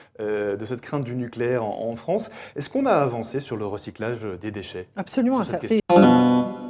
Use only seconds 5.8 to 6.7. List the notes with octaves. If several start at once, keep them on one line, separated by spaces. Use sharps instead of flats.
F3
G2
B2